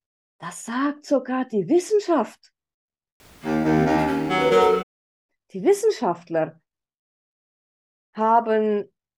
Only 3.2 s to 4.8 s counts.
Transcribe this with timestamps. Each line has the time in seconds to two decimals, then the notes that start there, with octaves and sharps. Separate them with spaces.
3.43 D#2 A#3
3.64 D#2
3.75 C4
3.86 D#2 D#4
3.98 D4
4.07 D#2 C#4
4.29 F#3
4.39 B4
4.50 F#3 A#4
4.60 A4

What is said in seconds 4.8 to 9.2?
Die Wissenschaftler haben